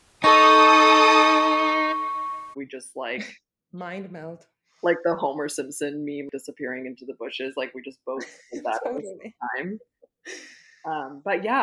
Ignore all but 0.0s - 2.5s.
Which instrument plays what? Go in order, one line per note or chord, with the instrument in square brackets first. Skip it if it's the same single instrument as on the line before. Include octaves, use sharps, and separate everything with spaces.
[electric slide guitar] D#4 [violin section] A4 D#6 [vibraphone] C#6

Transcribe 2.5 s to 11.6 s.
we just like mind melt like the Homer Simpson meme disappearing into the bushes. Like we just both did that totally. at the same time. Um, but yeah,